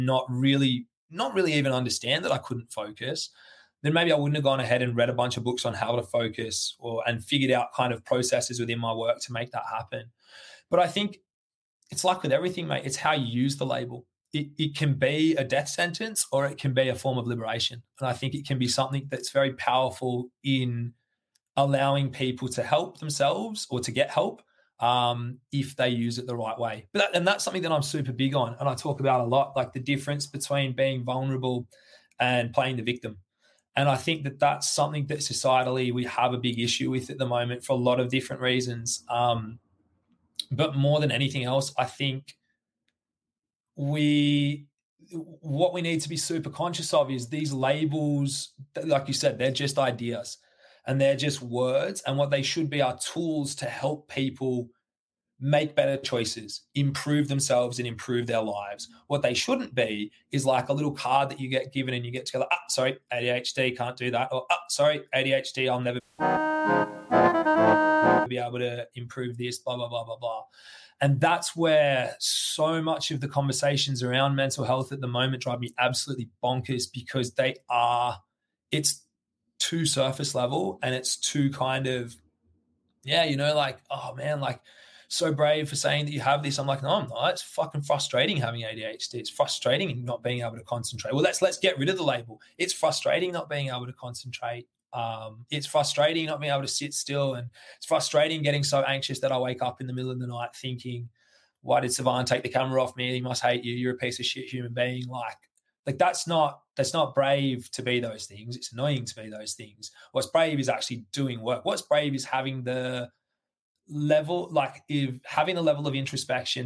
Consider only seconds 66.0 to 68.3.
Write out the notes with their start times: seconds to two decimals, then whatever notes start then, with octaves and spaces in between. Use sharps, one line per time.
66.20 D#3 F#3 B3 D#4
66.66 C#3 F3 G#3
67.11 A#2 F3 G#3 B3 E4
67.23 F4
67.34 E4
67.45 D#4
67.55 A2 F3 A3 E4
67.66 D#4
68.02 A#2 F3 G#3 B3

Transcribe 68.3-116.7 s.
be able to improve this, blah, blah, blah, blah, blah. And that's where so much of the conversations around mental health at the moment drive me absolutely bonkers because they are, it's too surface level and it's too kind of, yeah, you know, like, oh man, like, so brave for saying that you have this. I'm like, no, I'm not. It's fucking frustrating having ADHD. It's frustrating not being able to concentrate. Well, let's let's get rid of the label. It's frustrating not being able to concentrate. Um, it's frustrating not being able to sit still, and it's frustrating getting so anxious that I wake up in the middle of the night thinking, "Why did Sevan take the camera off me? He must hate you. You're a piece of shit human being." Like, like that's not that's not brave to be those things. It's annoying to be those things. What's brave is actually doing work. What's brave is having the level like if having a level of introspection